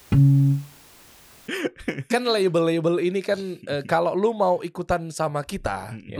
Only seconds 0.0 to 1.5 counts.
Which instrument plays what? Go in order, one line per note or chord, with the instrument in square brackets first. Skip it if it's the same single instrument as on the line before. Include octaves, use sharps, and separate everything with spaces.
[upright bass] C#3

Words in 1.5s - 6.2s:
kan label-label ini kan eh, kalau lu mau ikutan sama kita, Iya.